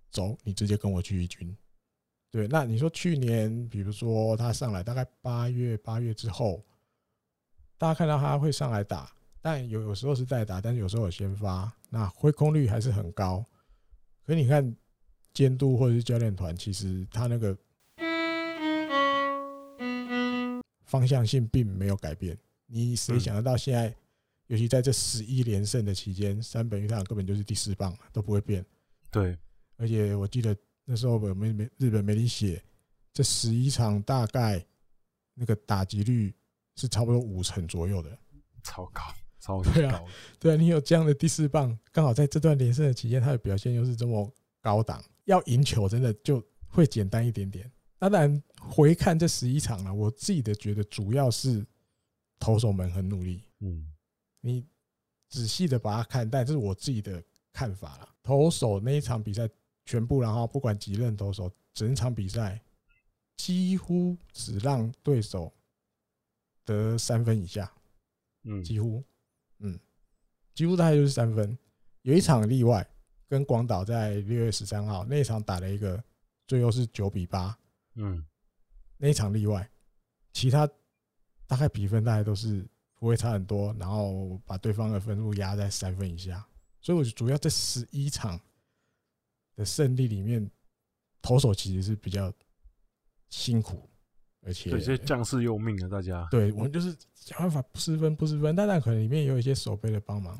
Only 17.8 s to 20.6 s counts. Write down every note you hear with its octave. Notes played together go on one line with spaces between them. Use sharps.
E4
D#4
C#4
B3
B3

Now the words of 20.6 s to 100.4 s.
方向性并没有改变。你谁想得到现在，尤其在这十一连胜的期间，三本一太郎根本就是第四棒，都不会变。对，而且我记得那时候我们媒日本媒体写，这十一场大概。那个打击率是差不多五成左右的，超高，超高。对啊，对啊，你有这样的第四棒，刚好在这段连胜的期间，他的表现又是这么高档，要赢球真的就会简单一点点。当然，回看这十一场了，我自己的觉得主要是投手们很努力。嗯，你仔细的把它看，但这是我自己的看法了。投手那一场比赛全部，然后不管几任投手，整场比赛。几乎只让对手得三分以下，嗯，几乎，嗯，几乎大概就是三分。有一场例外，跟广岛在六月十三号那一场打了一个，最后是九比八，嗯，那一场例外，其他大概比分大概都是不会差很多，然后把对方的分数压在三分以下。所以，我主要这十一场的胜利里面，投手其实是比较。辛苦，而且有些将士用命啊！大家对我们就是想办法不失分，不失分。但但可能里面也有一些守备的帮忙。